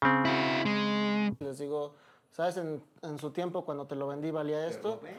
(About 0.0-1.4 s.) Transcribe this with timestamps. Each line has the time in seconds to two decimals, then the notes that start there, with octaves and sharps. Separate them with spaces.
0.02 C#3 C4
0.25 E4 F#4
0.65 G#3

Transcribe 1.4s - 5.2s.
Les digo... ¿Sabes? En, en su tiempo, cuando te lo vendí, valía esto.